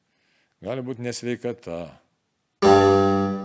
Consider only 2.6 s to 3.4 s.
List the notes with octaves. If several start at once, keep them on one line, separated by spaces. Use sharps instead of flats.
G2 G3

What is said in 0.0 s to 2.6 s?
gali būti nesveikata,